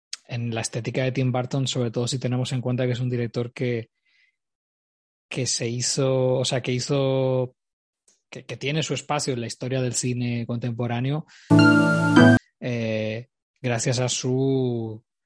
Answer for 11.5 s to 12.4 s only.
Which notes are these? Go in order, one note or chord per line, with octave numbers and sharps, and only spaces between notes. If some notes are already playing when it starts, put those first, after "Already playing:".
Already playing: A2 E3 A3 D4
F6
A2 E3 B3 E4 G6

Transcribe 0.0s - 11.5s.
en la estética de Tim Burton, sobre todo si tenemos en cuenta que es un director que, que se hizo, o sea, que hizo, que, tiene su espacio en la historia del cine contemporáneo